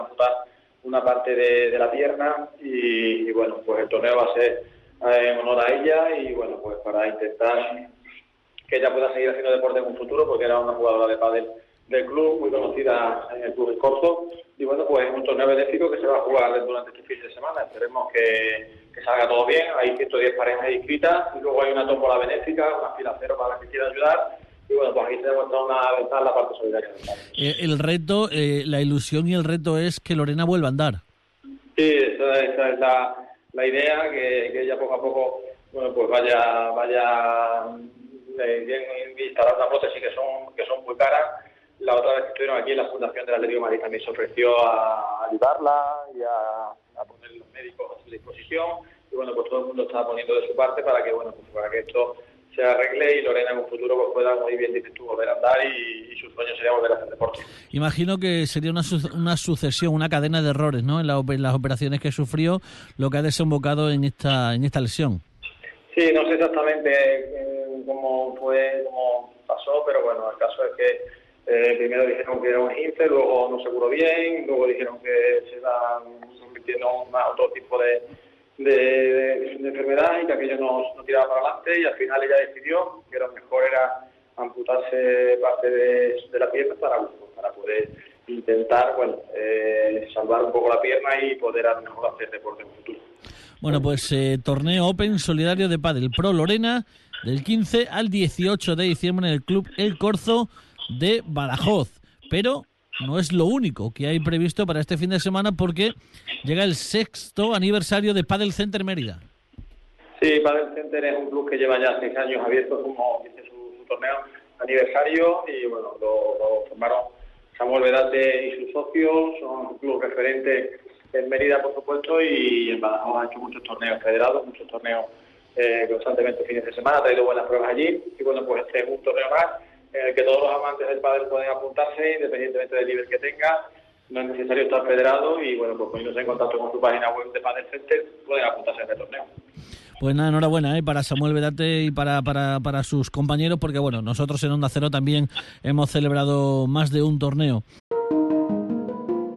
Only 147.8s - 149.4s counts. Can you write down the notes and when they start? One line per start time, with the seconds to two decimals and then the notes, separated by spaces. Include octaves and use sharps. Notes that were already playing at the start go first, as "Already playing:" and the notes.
147.91 A#4
148.11 D#4
148.30 D#4
148.49 G#3
148.70 A#3
148.88 B4
149.09 F4